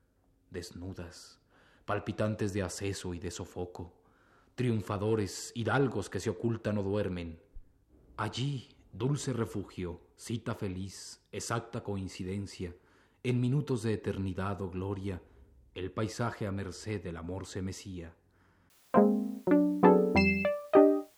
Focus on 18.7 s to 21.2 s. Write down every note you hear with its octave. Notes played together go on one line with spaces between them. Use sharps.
G#3 A#3 C4
F#3 D4
F#3 B3 C4 D4 G#4 A4
F2 G3 C7 E7
D5
D4 G4 D#5